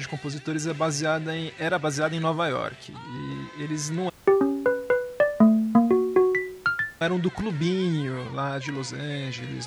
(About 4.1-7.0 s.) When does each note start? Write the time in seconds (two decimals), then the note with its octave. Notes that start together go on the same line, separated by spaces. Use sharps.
4.27 G4
4.41 C#4
4.66 B4
4.90 B4
5.20 D5
5.40 A3
5.75 A#3
5.91 F#4
6.16 F#4
6.35 B6
6.66 F6
6.79 A6